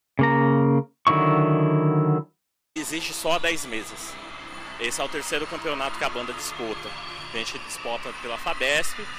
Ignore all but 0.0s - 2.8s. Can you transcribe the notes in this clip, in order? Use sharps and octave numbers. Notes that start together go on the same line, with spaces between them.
C#3 A#3 A#5
D3 D#3 F#3 E4 C#6